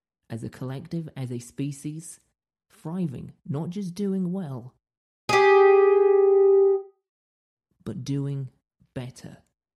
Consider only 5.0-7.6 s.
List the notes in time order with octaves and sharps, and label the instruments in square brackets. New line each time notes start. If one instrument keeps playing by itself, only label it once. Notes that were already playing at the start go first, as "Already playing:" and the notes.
[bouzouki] G4 G#4